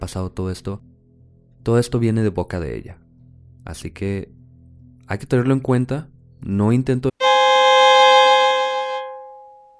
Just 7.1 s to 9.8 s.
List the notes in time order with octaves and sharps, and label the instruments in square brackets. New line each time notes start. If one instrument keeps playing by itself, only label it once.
[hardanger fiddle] C5 G#5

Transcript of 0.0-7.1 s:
pasado todo esto, todo esto viene de boca de ella. Así que hay que tenerlo en cuenta. No intento